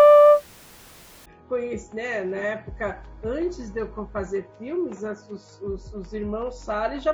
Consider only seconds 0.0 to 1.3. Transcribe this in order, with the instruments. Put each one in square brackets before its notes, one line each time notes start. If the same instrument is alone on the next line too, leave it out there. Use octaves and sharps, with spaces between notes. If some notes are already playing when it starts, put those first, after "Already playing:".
Already playing: [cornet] D5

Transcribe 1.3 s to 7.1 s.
conhece, né, na época, antes de eu fazer filmes, os, os, os irmãos Salles já